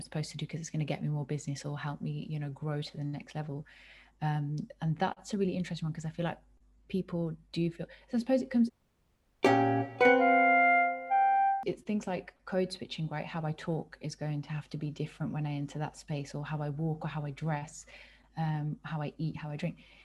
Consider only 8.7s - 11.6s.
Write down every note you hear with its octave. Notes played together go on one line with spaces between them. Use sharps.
A#2 C#4 G4
C4 B4 F#5
F5
G5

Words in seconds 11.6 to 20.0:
it's things like code switching right? How i talk is going to have to be different when i enter that space or how i walk or how i dress um, how i eat how i drink.